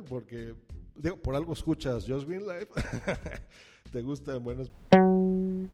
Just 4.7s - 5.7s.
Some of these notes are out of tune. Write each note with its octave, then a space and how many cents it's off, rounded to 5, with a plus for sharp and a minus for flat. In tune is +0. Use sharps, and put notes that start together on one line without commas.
F#3 +20